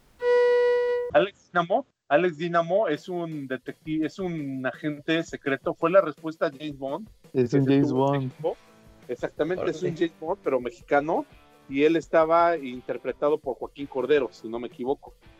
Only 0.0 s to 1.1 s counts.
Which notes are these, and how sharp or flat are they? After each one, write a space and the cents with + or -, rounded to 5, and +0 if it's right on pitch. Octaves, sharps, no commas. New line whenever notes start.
B4 -25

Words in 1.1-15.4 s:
Alex Dinamo, Alex Dinamo es un detective, es un agente secreto, fue la respuesta a James Bond. Es un James Bond. México. Exactamente, es un James Bond, pero mexicano, y él estaba interpretado por Joaquín Cordero, si no me equivoco.